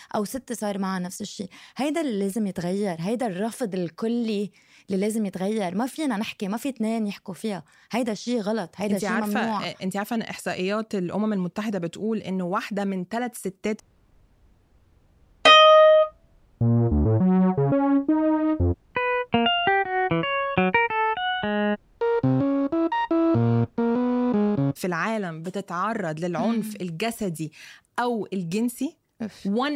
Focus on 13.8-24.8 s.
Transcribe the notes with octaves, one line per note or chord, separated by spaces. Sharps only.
D#5
A#2
D2
A2
F#3
F#3
C#3
C#4
D#4
F2
B4
A#3
F5
G4
F#4
E3
C#5
F#3
A#4
A4
F#5
G#3
A#4
C3
C#4
E4
A#5
E4
A#2
A#3
B3
G#3
C#3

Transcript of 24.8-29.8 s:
في العالم بتتعرض للعنف الجسدي أو الجنسي. 1